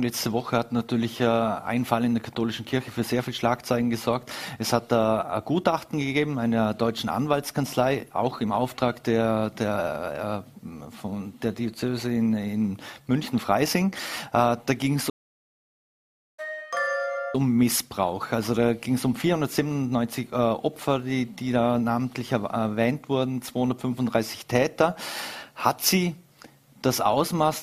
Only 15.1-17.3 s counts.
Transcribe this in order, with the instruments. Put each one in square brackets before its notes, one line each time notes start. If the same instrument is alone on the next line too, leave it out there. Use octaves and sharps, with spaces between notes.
[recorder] D#5
[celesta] C5 C#5 F6 [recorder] F5 [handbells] D6 A6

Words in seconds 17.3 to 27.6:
um Missbrauch. Also da ging es um 497 Opfer, die, die da namentlich erwähnt wurden, 235 Täter. Hat sie das Ausmaß